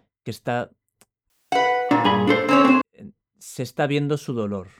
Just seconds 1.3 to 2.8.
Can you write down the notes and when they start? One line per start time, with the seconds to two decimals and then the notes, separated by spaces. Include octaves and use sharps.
1.52 B4 F#5
1.91 A#2 D4
2.04 G2 G#4 B5
2.27 D4 A4 C5
2.49 C4 C#4 C#5
2.65 C4 D4 C5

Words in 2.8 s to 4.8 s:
se está viendo su dolor.